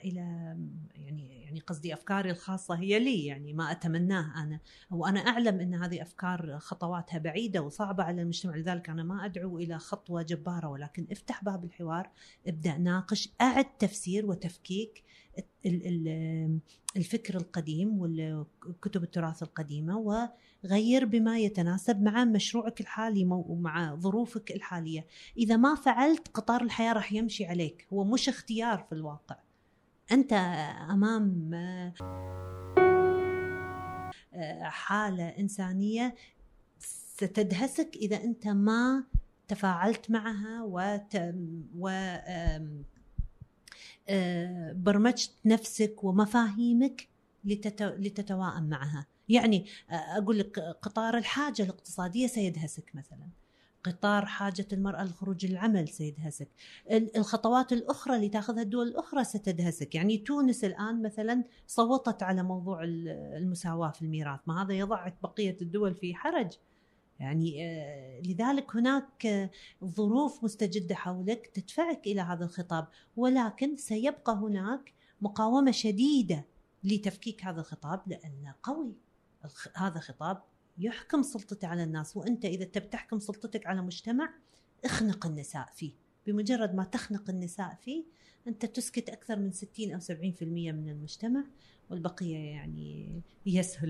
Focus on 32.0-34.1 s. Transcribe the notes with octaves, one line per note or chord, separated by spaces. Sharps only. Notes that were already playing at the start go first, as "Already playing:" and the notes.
Already playing: F#2
F#4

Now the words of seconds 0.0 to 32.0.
إلى يعني يعني قصدي أفكاري الخاصة هي لي يعني ما أتمناه أنا. وأنا أعلم أن هذه أفكار خطواتها بعيدة وصعبة على المجتمع لذلك أنا ما أدعو إلى خطوة جبارة ولكن افتح باب الحوار ابدأ ناقش أعد تفسير وتفكيك الفكر القديم والكتب التراث القديمة وغير بما يتناسب مع مشروعك الحالي ومع ظروفك الحالية. إذا ما فعلت قطار الحياة راح يمشي عليك. هو مش اختيار في الواقع. أنت أمام